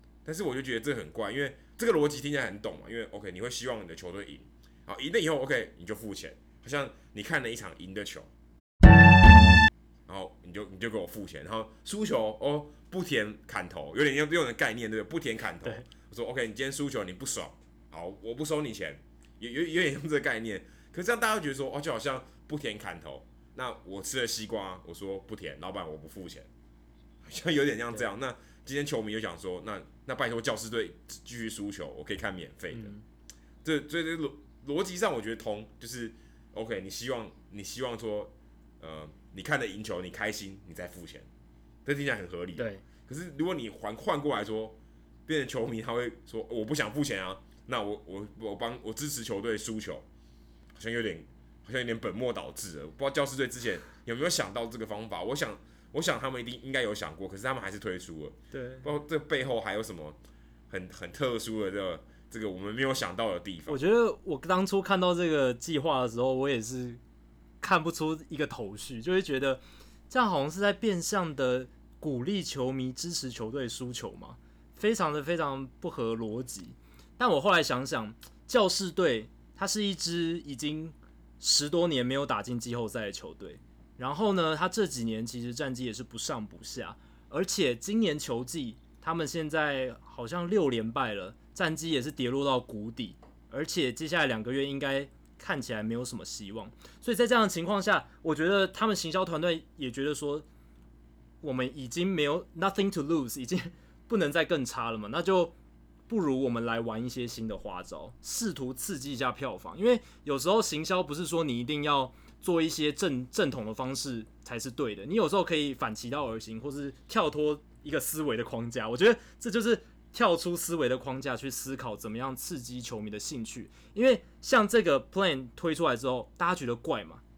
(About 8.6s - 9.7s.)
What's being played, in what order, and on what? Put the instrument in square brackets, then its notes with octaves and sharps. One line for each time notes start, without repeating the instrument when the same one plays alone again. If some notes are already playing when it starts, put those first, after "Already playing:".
[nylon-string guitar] F#2 [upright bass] C3 E3 [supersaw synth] A5
[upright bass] D#2 A3